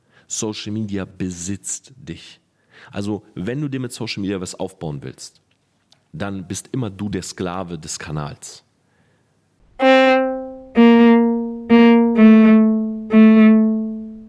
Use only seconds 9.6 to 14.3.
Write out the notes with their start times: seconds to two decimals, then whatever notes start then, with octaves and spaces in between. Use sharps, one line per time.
9.81 C4
10.75 A#3
11.69 A#3
12.17 A3
13.11 A3